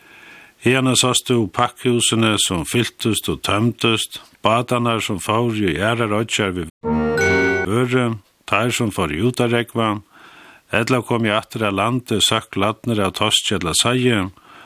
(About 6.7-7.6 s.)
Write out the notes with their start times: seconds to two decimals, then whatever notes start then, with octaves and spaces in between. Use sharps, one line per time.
6.85 D#2 A#3 A#4
7.18 F#2 G4 F#6 C#7